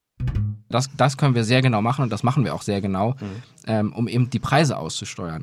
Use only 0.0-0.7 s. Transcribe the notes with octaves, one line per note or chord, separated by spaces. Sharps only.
B2
D#3
G#2